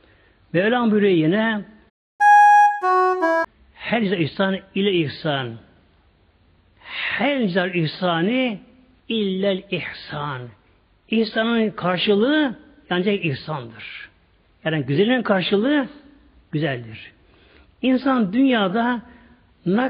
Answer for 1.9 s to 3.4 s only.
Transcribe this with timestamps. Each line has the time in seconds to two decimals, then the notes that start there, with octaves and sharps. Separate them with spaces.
2.21 G#5
2.83 F#4
3.21 E4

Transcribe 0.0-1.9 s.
Mevlam buyuruyor yine